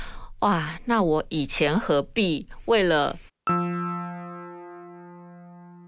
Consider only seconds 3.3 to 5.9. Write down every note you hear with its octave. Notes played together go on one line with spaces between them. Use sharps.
F3 E6